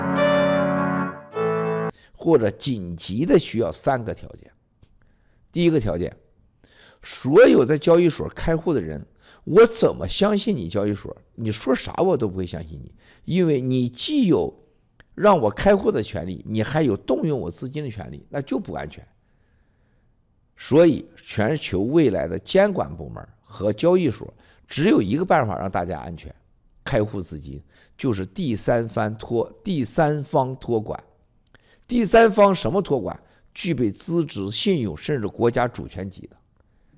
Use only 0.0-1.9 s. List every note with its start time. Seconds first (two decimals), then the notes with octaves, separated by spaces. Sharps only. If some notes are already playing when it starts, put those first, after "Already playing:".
Already playing: F#2 D3 F#3 A3 C#4
0.16 D5
1.33 A2 E3 A3 A4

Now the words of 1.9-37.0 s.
或者紧急的需要三个条件。第一个条件，所有在交易所开户的人，我怎么相信你交易所？你说啥我都不会相信你，因为你既有让我开户的权利，你还有动用我资金的权利，那就不安全。所以，全球未来的监管部门和交易所只有一个办法让大家安全。开户资金就是第三方托第三方托管，第三方什么托管？具备资质、信用，甚至国家主权级的，